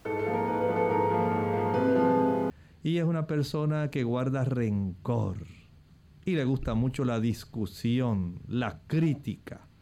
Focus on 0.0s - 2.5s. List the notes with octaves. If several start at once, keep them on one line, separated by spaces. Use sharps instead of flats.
G#2 A4
A4
F3 A#3
A#4
G#2 B4
B4
F3 A#3
A4
G#2 A#4
F3 A#3
G#2
F3 A#3
C3 B4
F3 G#3
C3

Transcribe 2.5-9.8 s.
y es una persona que guarda rencor y le gusta mucho la discusión, la crítica,